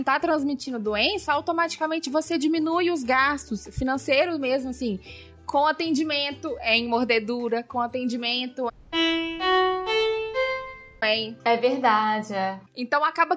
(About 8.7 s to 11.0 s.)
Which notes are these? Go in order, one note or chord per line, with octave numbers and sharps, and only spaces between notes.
E4
F#4
A4
C5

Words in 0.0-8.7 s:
tá transmitindo doença, automaticamente você diminui os gastos financeiros mesmo, assim com atendimento em mordedura, com atendimento